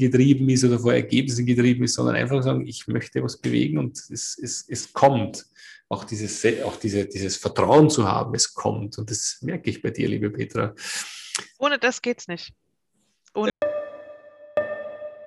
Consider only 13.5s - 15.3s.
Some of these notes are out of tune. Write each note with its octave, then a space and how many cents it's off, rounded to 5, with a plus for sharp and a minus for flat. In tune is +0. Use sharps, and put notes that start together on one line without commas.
D5 +20
D5 +35